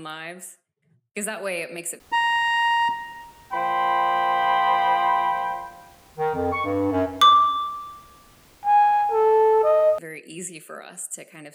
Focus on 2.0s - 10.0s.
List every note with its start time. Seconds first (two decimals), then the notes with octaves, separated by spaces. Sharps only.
2.12 A#5
3.52 A#2 F3 C5 G5 B5 C6
6.17 D#3
6.35 F2
6.53 C#6
6.65 G2
6.91 F#2
7.21 D6
8.66 G#5
9.11 A4
9.63 D#5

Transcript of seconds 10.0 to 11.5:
very easy for us to kind of